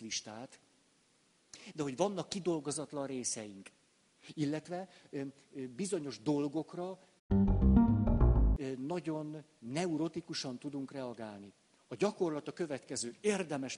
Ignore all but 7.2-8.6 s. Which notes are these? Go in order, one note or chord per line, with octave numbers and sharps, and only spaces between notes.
G2
F#1
C2
A#3
G#2
E1
A#1
G#1